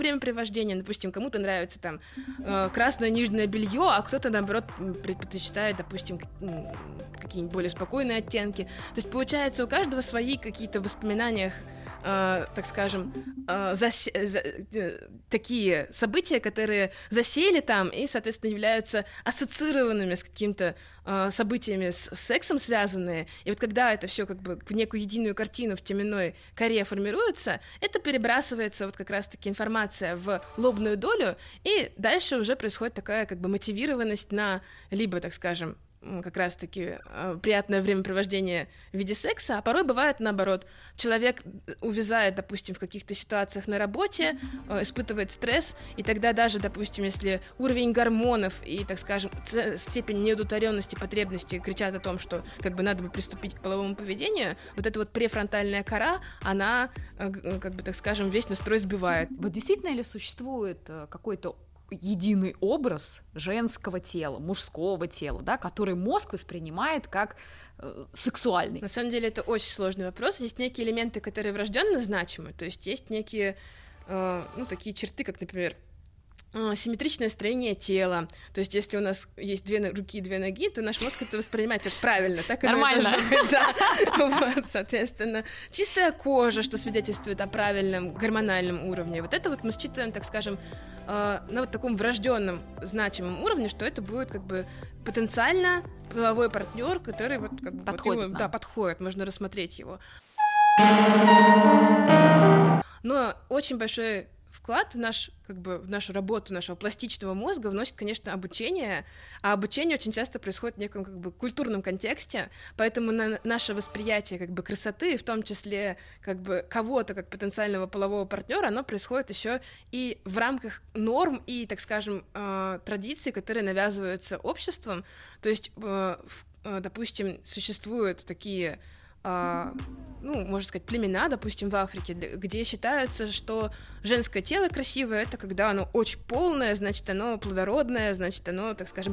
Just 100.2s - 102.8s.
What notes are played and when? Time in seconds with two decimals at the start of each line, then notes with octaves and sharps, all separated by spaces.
100.39 G#5
100.79 G#3 A3
101.27 A#5
101.64 D4
102.08 C#2 E3 D#4
102.41 G4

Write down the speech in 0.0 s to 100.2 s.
времяпривождением. Допустим, кому-то нравится там э, красное нижнее белье, а кто-то, наоборот, предпочитает, допустим, какие-нибудь более спокойные оттенки. То есть, получается, у каждого свои какие-то воспоминаниях э, так скажем, э, зас... за... э, такие события, которые засели там и, соответственно, являются ассоциированными с каким-то э, событиями с сексом связанные. И вот когда это все как бы в некую единую картину в теменной коре формируется, это перебрасывается вот как раз-таки информация в лобную долю, и дальше уже происходит такая как бы мотивированность на либо, так скажем, как раз-таки э, приятное времяпровождение в виде секса, а порой бывает наоборот. Человек увязает, допустим, в каких-то ситуациях на работе, э, испытывает стресс, и тогда даже, допустим, если уровень гормонов и, так скажем, степень неудовлетворенности потребностей кричат о том, что как бы надо бы приступить к половому поведению, вот эта вот префронтальная кора, она, э, как бы, так скажем, весь настрой сбивает. Вот действительно ли существует какой-то единый образ женского тела, мужского тела, да, который мозг воспринимает как э, сексуальный. На самом деле это очень сложный вопрос. Есть некие элементы, которые врожденно значимы, то есть есть некие, э, ну, такие черты, как, например, симметричное строение тела. То есть, если у нас есть две руки и две ноги, то наш мозг это воспринимает как правильно, так Нормально. Быть, да. вот, соответственно, чистая кожа, что свидетельствует о правильном гормональном уровне. Вот это вот мы считаем, так скажем, э, на вот таком врожденном значимом уровне, что это будет как бы потенциально половой партнер, который вот как бы подходит, вот его, да, подходит, можно рассмотреть его.